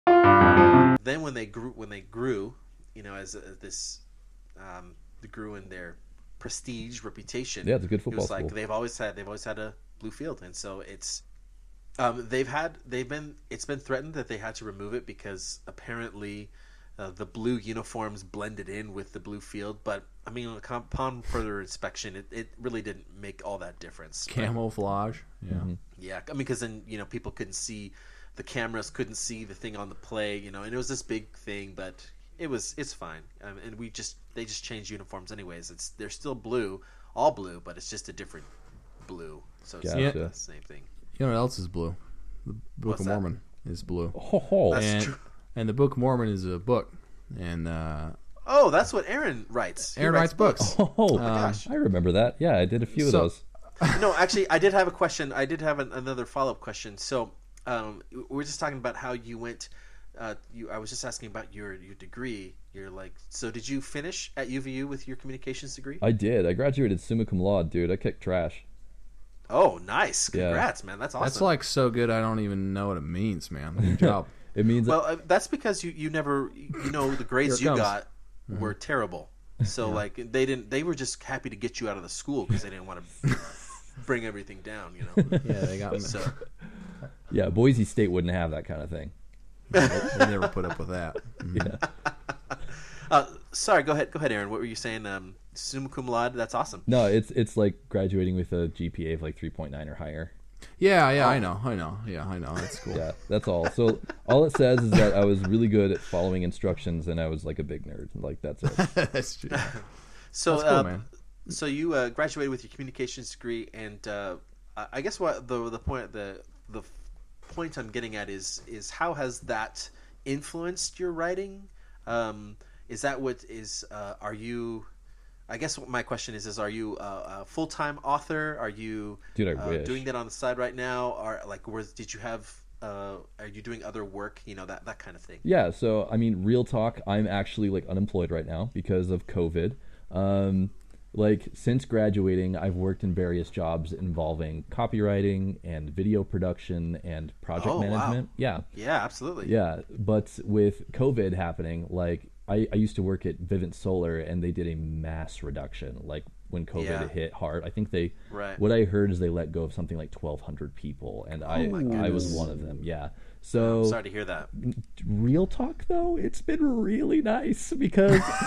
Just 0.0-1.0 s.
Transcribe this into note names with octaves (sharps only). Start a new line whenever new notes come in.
F4
G2
F2
F3
C3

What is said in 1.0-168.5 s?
Then when they grew, when they grew, you know, as, as this, um, they grew in their prestige, reputation. Yeah, it's a good football It was like school. they've always had. They've always had a blue field, and so it's. Um, they've had they've been it's been threatened that they had to remove it because apparently uh, the blue uniforms blended in with the blue field. But I mean, upon further inspection, it, it really didn't make all that difference. But, Camouflage. Yeah. Mm-hmm. yeah, I mean, because then you know people couldn't see the cameras, couldn't see the thing on the play, you know, and it was this big thing, but it was it's fine. Um, and we just they just changed uniforms anyways. It's they're still blue, all blue, but it's just a different blue. So it's Gotcha. not the same thing. You know what else is blue? The Book What's of that? Mormon is blue. Oh, ho. That's and, true. And the Book of Mormon is a book. And uh, Oh, that's what Aaron writes. He Aaron writes books. Oh, my gosh. I remember that. Yeah, I did a few So- of those. no, actually, I did have a question. I did have an, another follow up question. So, um, we we're just talking about how you went. Uh, you, I was just asking about your your degree. You're like, so did you finish at UVU with your communications degree? I did. I graduated summa cum laude, dude. I kicked trash. oh, nice! Yeah. Congrats, man. That's awesome. that's like so good, I don't even know what it means, man. Good job. It means well, uh, that's because you you never you know the grades you it got comes. were terrible. So like they didn't they were just happy to get you out of the school because they didn't want to bring everything down. You know. yeah, they got me. So yeah, Boise State wouldn't have that kind of thing. they never put up with that. Yeah. Uh, sorry, go ahead. Go ahead, Aaron. What were you saying? Um, summa cum laude. That's awesome. No, it's it's like graduating with a GPA of like 3.9 or higher. Yeah, yeah, I know, I know. Yeah, I know. That's cool. Yeah, that's all. So all it says is that I was really good at following instructions and I was like a big nerd. Like that's it. That's true. So, That's cool, uh, man. so you uh, graduated with your communications degree, and uh, I I guess what the the point the the point I'm getting at is is how has that influenced your writing? Um, is that what is? Uh, are you? I guess what my question is is are you a, a full time author? Are you Dude, uh, doing that on the side right now? Or like, was did you have? Uh, are you doing other work? You know that that kind of thing. Yeah, so I mean, real talk, I'm actually like unemployed right now because of COVID. Um, like since graduating, I've worked in various jobs involving copywriting and video production and project Oh, wow. management. Yeah, Yeah, absolutely. yeah. But with COVID happening, like I, I used to work at Vivint Solar, and they did a mass reduction. Like when COVID Yeah. hit hard, I think they. Right. What I heard is they let go of something like 1,200 people, and I I was one of them. Yeah. So I'm Sorry to hear that. real talk though it's been really nice because